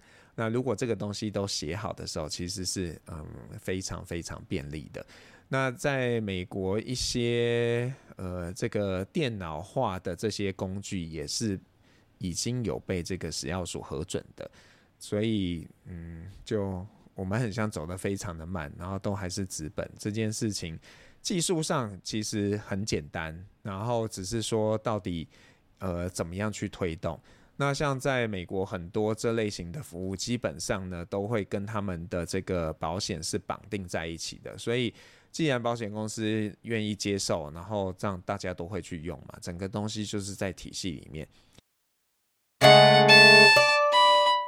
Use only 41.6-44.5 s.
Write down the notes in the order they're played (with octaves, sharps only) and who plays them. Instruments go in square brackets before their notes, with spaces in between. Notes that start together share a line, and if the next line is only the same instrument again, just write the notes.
[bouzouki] C#3 G#3 A3 [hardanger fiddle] F#5
[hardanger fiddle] A5
[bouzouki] D5
[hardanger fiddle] B5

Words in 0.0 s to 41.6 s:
那如果这个东西都写好的时候，其实是嗯非常非常便利的。那在美国一些呃这个电脑化的这些工具也是已经有被这个食药署核准的，所以嗯就我们很像走得非常的慢，然后都还是纸本这件事情，技术上其实很简单，然后只是说到底呃怎么样去推动。那像在美国，很多这类型的服务，基本上呢都会跟他们的这个保险是绑定在一起的。所以，既然保险公司愿意接受，然后这样大家都会去用嘛，整个东西就是在体系里面。